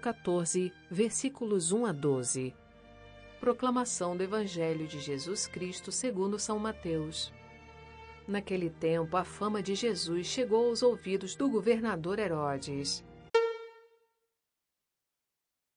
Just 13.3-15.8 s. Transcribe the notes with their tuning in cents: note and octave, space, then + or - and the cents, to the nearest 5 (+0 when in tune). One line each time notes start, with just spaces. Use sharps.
A#4 -35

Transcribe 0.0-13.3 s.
14, versículos 1 a 12. Proclamação do Evangelho de Jesus Cristo segundo São Mateus. Naquele tempo, a fama de Jesus chegou aos ouvidos do governador Herodes.